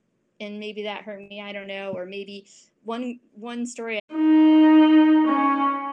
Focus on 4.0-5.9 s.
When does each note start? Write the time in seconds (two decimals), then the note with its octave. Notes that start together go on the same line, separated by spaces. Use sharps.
4.15 D#4
5.27 C#4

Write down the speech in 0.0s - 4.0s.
and maybe that hurt me. I don't know, or maybe one one story